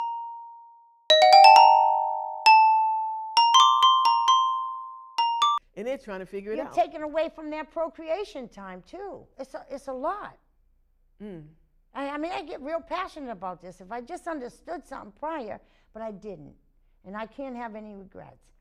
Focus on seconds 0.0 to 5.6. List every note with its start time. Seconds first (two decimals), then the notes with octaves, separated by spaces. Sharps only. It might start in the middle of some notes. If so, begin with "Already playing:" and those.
Already playing: A#5
1.10 D#5
1.22 F#5
1.33 G5
1.44 A5
1.56 A#5
2.46 A5
3.37 A#5
3.54 C6
3.60 D6
3.83 C6
4.05 A#5
4.28 C6
5.18 A#5
5.42 D6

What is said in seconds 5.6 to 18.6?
and they're trying to figure it out. You're out. taking away from their procreation time too. It's a, it's a lot. Mm. I, I mean, I get real passionate about this. If I just understood something prior, but I didn't, and I can't have any regrets.